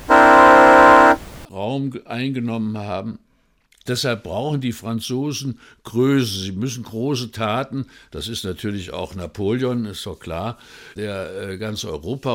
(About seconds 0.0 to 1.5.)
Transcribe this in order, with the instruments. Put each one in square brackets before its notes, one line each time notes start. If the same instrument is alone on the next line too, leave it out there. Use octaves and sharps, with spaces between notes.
[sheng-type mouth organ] C4 D4 E4 A#4 C5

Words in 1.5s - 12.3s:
Raum eingenommen haben Deshalb brauchen die Franzosen Größe. Sie müssen große Taten. Das ist natürlich auch Napoleon, ist doch klar, der äh, ganz Europa